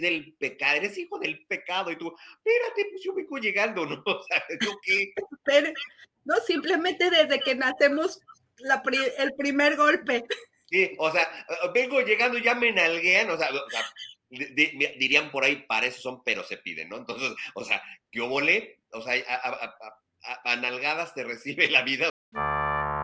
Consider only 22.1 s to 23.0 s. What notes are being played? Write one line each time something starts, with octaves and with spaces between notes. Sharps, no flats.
D2 D3 D5